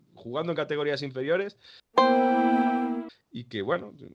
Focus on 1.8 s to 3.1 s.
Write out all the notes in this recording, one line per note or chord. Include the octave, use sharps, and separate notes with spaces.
A#3 B3 E4 C5 G5